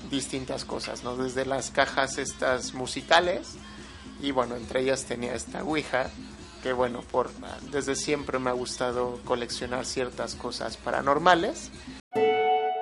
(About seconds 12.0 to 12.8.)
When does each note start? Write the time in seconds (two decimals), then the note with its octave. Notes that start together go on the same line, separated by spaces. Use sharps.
12.15 A4 E5 F#5 A5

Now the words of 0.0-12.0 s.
distintas cosas, ¿no? Desde las cajas estas musicales. Y bueno, entre ellas tenía esta Ouija que bueno, por desde siempre me ha gustado coleccionar ciertas cosas paranormales